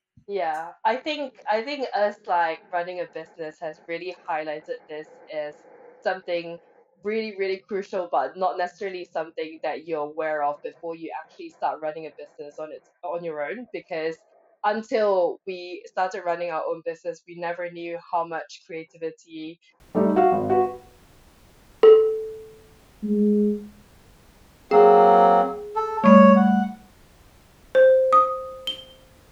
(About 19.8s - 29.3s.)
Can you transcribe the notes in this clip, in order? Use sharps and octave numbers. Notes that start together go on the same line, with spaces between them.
G3 A3 D#4
F#4 F5
G#1
F#4 B4
A4
G#3
F#3 A#3 C4 G#4
A4
G3 A3 C#5
F#5
C5
D#6
G7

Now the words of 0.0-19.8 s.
Yeah, I think I think us like running a business has really highlighted this as something really really crucial, but not necessarily something that you're aware of before you actually start running a business on its on your own. Because until we started running our own business, we never knew how much creativity